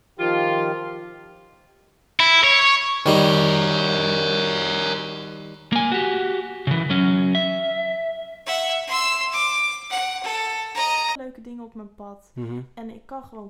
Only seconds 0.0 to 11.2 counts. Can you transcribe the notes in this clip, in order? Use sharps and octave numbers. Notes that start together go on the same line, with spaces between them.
D#3 F3 F4 G4
E4
C#5
D#3 G3 A#4 C#5
A#3 G#5
F#4 G4
C#3 E3
F#3 C#4
E5
E5 F#5
C6 E6
D6
F#5
A4
D#5 A#5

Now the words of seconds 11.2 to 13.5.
leuke dingen op mijn pad. Mhm. En ik kan gewoon